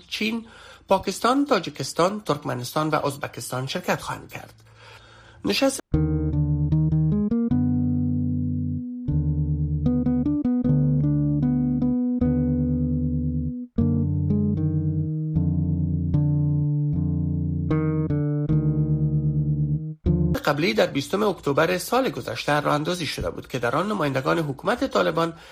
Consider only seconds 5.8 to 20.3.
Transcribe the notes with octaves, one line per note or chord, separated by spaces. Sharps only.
D#2 D3 D#3
D3
D#3
D#3
G#3
A#3
F#2 D3 B3
D#2 D3
B3
B3
D4
B3
D2 D3 B3
D4
B3
B3
D#2 D3 B3
F#2 D3 A#3
G#3
D#3
F2 D3
D3
F2 D3
D#3
D3
D2 D3 D#3
D#2 D3 F3